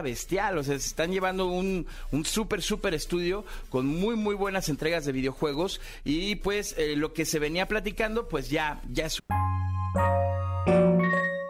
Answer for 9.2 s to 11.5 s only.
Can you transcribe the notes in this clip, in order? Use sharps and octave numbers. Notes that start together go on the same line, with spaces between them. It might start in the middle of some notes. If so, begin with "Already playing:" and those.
F#2 G#5 C6
F#2 C#5 F5 A#5 D#6
F3 F#3 A#3 F#4 A#4 D5
C#6 A#6
C#5 A#6